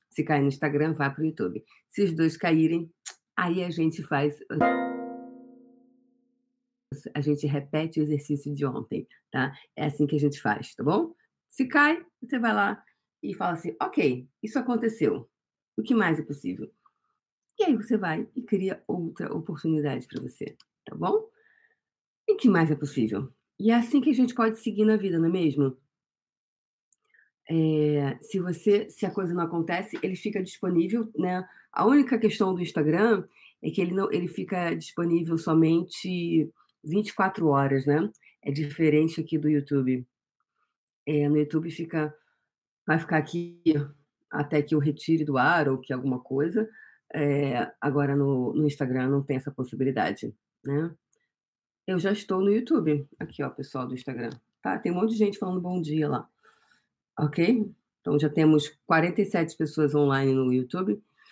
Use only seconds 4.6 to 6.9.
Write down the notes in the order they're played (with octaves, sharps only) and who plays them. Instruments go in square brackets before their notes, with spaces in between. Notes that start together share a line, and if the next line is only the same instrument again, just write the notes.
[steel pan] A#3 C4 F4 B4 D#5 F5